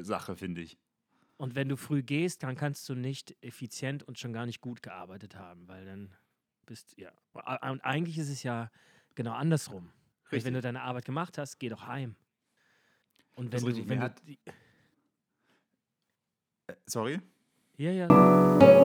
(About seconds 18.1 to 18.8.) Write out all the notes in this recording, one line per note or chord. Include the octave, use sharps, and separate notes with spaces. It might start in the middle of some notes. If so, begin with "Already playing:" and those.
Already playing: C#3 F#3 B3 D4 E4
C#4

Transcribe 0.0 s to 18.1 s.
Sache, finde ich. Und wenn du früh gehst, dann kannst du nicht effizient und schon gar nicht gut gearbeitet haben, weil dann bist ja. Und eigentlich ist es ja genau andersrum. Richtig. Wenn du deine Arbeit gemacht hast, geh doch heim. Und wenn du, richtig. wenn du hat- Äh, sorry? ja, ja,